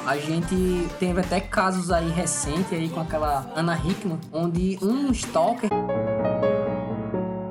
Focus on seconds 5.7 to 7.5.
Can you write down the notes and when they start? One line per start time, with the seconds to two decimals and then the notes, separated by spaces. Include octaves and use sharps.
5.71 B1 G#4 G#5
5.89 C#5
5.95 A2
6.07 C#5
6.19 B1
6.24 D#5
6.42 G#3 C#5
6.66 B1
6.90 A2
7.14 F#3